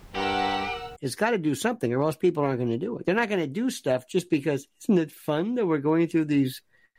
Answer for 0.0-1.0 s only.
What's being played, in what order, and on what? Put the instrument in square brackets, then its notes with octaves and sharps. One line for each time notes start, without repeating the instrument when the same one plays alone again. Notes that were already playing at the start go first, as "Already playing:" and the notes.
[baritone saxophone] G2 [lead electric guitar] G4 [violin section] A#4 F#5 E6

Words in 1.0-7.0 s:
It's got to do something, or else people aren't going to do it. They're not going to do stuff just because. Isn't it fun that we're going through these